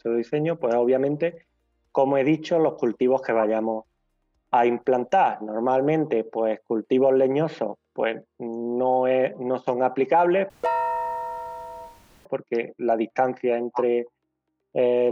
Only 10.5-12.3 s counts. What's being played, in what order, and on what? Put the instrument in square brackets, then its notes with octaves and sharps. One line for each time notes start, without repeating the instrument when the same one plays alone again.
[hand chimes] B4 E5 A#5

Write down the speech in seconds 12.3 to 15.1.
porque la distancia entre eh,